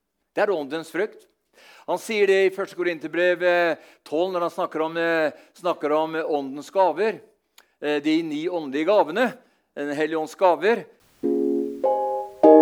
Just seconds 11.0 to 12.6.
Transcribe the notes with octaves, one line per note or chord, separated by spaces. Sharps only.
A#3 C#4 F4 G#4
G4 C5 D#5 G#5
D#4 G4 A#4 D#5 G#5